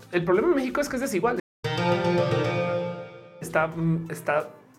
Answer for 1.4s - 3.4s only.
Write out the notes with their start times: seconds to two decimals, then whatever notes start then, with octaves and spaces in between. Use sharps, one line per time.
1.64 D#3
1.78 F3
1.92 G3
2.05 F3
2.18 D3
2.31 D#3
2.44 F3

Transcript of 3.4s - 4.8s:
Está, está,